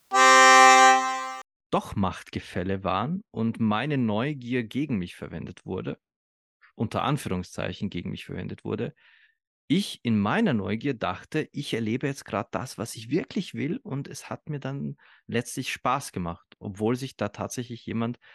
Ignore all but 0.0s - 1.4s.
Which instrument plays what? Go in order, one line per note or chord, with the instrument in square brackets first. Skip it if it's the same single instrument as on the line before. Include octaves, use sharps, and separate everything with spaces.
[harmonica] C4 G4